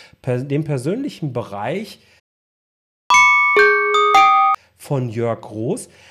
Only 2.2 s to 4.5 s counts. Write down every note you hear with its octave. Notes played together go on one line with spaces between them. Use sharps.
B5 D6 C#7
G#4 G6
D#6
G5 D#6 D7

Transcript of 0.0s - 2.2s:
den persönlichen Bereich